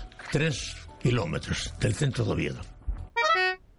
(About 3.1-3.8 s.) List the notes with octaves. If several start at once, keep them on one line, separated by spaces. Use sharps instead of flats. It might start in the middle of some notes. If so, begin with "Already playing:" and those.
A#4
D#5
E5
F#4